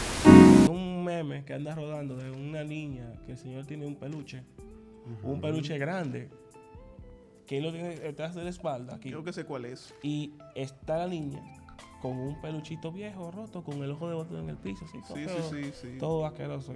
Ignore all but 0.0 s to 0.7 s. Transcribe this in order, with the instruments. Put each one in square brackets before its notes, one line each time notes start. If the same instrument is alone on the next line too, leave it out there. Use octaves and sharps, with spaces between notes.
[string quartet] F#2 C#3 G#3 B3 D#4 F#4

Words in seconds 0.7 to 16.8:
un meme que anda rodando de una niña que el señor tiene un peluche. Un peluche grande. Que él lo tiene detrás de la espalda aquí. Creo que sé cuál es. Y está la niña con un peluchito viejo, roto, con el ojo de botón en el piso. Así, todo, Sí, sí, feo, sí, sí. todo asqueroso